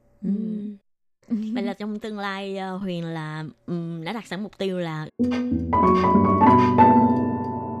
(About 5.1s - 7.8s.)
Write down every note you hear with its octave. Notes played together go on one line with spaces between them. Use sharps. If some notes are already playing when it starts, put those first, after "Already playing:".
B3
E2
B5
F#3 C#6
B5
G2
C#6
A5
B2 B5
B3 A5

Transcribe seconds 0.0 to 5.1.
Ừ. Vậy là trong tương lai ờ, Huyền là ừm, đã đặt sẵn mục tiêu là